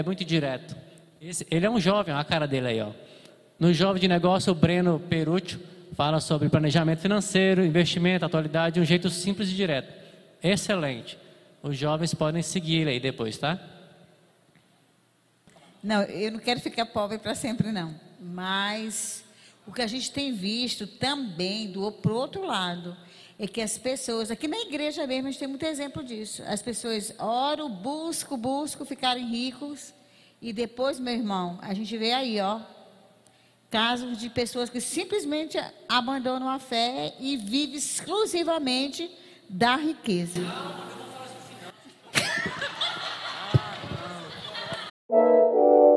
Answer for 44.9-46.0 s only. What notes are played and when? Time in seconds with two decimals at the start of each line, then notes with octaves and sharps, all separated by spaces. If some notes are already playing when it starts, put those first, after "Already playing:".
45.12 A#3 D#4 A4 B4 C#5 E5
45.52 D4 F#4 G4 A4 B4 D5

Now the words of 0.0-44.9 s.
muito direto. Esse, ele é um jovem, olha a cara dele aí, ó. No Jovem de Negócio, o Breno Peruccio fala sobre planejamento financeiro, investimento, atualidade, de um jeito simples e direto. Excelente. Os jovens podem seguir ele aí depois, tá? Não, eu não quero ficar pobre para sempre, não. Mas o que a gente tem visto também, do pro outro lado, é que as pessoas, aqui na igreja mesmo, a gente tem muito exemplo disso. As pessoas oram, buscam, buscam ficarem ricos. E depois, meu irmão, a gente vê aí, ó, Casos de pessoas que simplesmente abandonam a fé e vivem exclusivamente da riqueza.